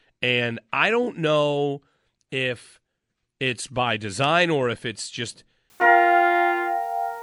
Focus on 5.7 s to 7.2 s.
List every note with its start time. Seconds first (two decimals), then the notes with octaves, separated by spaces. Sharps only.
5.81 F4 A#4 F5 G5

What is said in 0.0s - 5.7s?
And I don't know if it's by design or if it's just